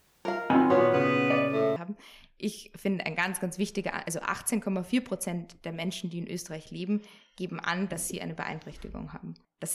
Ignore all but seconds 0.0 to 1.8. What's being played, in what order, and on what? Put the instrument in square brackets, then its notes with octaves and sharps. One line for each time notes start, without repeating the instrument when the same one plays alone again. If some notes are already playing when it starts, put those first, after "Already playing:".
[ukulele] A#4 F5
[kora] D#3 F#3 F4 [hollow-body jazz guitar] C4 G#5 B5
[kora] A#2 A#3 [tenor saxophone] B3 [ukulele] F#4 C#5 [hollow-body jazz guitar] C6
[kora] C#3 [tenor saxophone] B3
[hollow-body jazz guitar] D5
[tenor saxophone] A2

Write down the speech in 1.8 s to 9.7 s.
haben. Ich finde ein ganz, ganz wichtiger, also 18,4 Prozent der Menschen, die in Österreich leben, geben an, dass sie eine Beeinträchtigung haben. Das